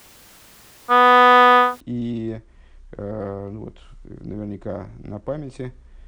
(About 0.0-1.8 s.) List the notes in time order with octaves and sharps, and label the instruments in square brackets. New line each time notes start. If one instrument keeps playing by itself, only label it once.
[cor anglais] B3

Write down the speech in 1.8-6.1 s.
И ну вот, наверняка на памяти